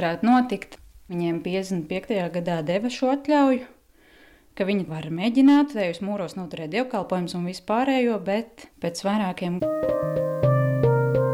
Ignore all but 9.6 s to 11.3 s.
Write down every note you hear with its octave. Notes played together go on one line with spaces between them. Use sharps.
D#4 D#5
C5
D5
D#3
C5
C3 D5
C3 A#4
C5